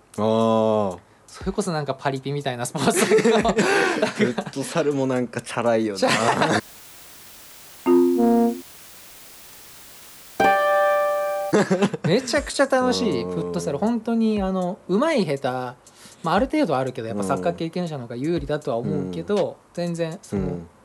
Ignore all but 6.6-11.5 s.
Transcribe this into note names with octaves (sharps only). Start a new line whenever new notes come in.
C4 F4
A#3
D5 G5